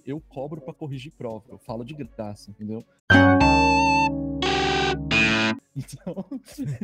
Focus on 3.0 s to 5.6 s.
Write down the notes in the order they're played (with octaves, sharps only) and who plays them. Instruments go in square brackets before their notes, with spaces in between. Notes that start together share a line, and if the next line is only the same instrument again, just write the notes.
[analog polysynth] G2 F#3 F#5 [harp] C#4 G6
[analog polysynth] C#2 D#3 [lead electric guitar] A5
[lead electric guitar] F#4 G4
A2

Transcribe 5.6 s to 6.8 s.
Então,